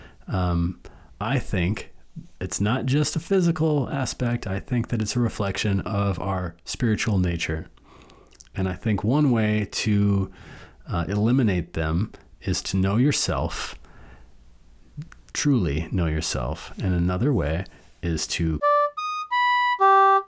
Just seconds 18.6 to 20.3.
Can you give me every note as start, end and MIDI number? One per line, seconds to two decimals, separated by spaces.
18.62 18.85 74
18.98 19.22 87
19.31 19.73 83
19.81 20.17 67